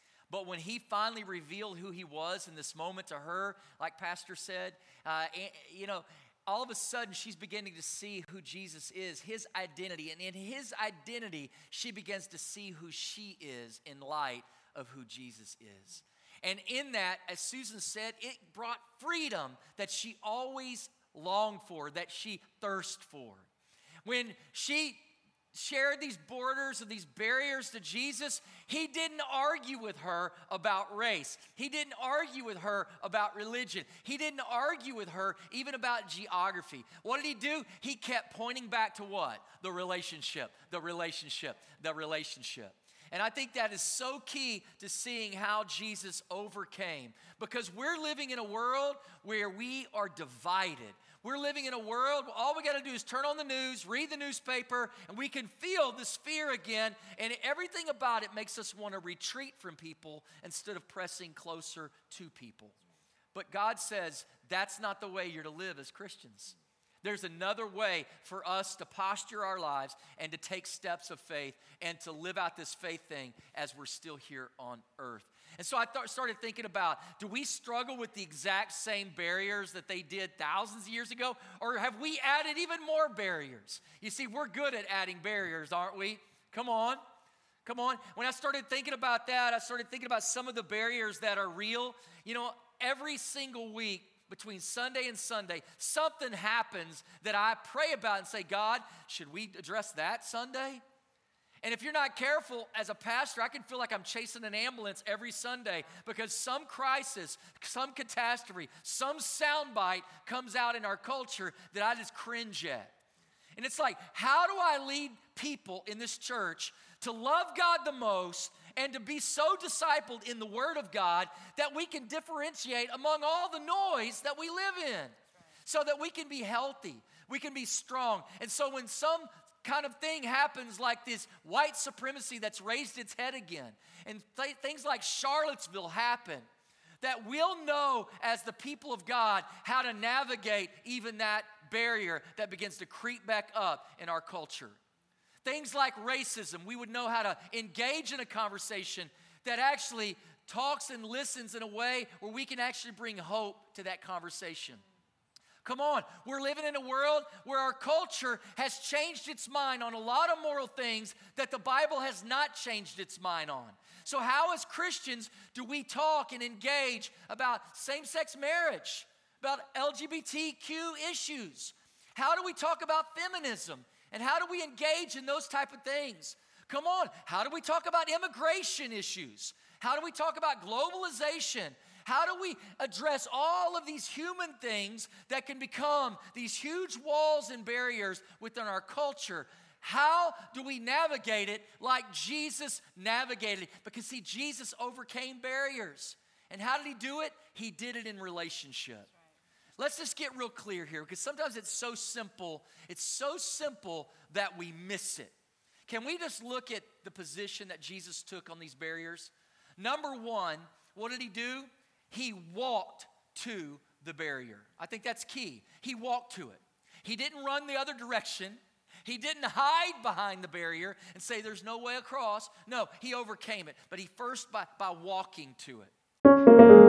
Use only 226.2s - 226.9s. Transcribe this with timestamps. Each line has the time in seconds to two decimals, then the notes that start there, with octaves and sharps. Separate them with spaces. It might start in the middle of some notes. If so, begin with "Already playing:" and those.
226.25 C#4
226.47 A#3
226.59 A#3
226.69 G#3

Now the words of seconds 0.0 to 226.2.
But when he finally revealed who he was in this moment to her, like Pastor said, uh, you know, all of a sudden she's beginning to see who Jesus is, his identity. And in his identity, she begins to see who she is in light of who Jesus is. And in that, as Susan said, it brought freedom that she always longed for, that she thirsted for. When she shared these borders and these barriers to Jesus, he didn't argue with her about race. He didn't argue with her about religion. He didn't argue with her even about geography. What did he do? He kept pointing back to what? The relationship, the relationship, the relationship. And I think that is so key to seeing how Jesus overcame because we're living in a world where we are divided. We're living in a world, all we got to do is turn on the news, read the newspaper, and we can feel this fear again. And everything about it makes us want to retreat from people instead of pressing closer to people. But God says that's not the way you're to live as Christians. There's another way for us to posture our lives and to take steps of faith and to live out this faith thing as we're still here on earth. And so I th- started thinking about do we struggle with the exact same barriers that they did thousands of years ago? Or have we added even more barriers? You see, we're good at adding barriers, aren't we? Come on. Come on. When I started thinking about that, I started thinking about some of the barriers that are real. You know, every single week, between Sunday and Sunday, something happens that I pray about and say, God, should we address that Sunday? And if you're not careful as a pastor, I can feel like I'm chasing an ambulance every Sunday because some crisis, some catastrophe, some soundbite comes out in our culture that I just cringe at. And it's like, how do I lead people in this church to love God the most and to be so discipled in the Word of God that we can differentiate among all the noise that we live in so that we can be healthy, we can be strong. And so when some kind of thing happens like this white supremacy that's raised its head again, and th- things like Charlottesville happen, that we'll know as the people of God how to navigate even that barrier that begins to creep back up in our culture. Things like racism, we would know how to engage in a conversation that actually talks and listens in a way where we can actually bring hope to that conversation. Come on, we're living in a world where our culture has changed its mind on a lot of moral things that the Bible has not changed its mind on. So, how, as Christians, do we talk and engage about same sex marriage, about LGBTQ issues? How do we talk about feminism? And how do we engage in those type of things? Come on, how do we talk about immigration issues? How do we talk about globalization? How do we address all of these human things that can become these huge walls and barriers within our culture? How do we navigate it like Jesus navigated it? Because, see, Jesus overcame barriers. And how did he do it? He did it in relationship. Let's just get real clear here because sometimes it's so simple. It's so simple that we miss it. Can we just look at the position that Jesus took on these barriers? Number one, what did he do? He walked to the barrier. I think that's key. He walked to it. He didn't run the other direction. He didn't hide behind the barrier and say there's no way across. No, he overcame it. But he first by, by walking to it.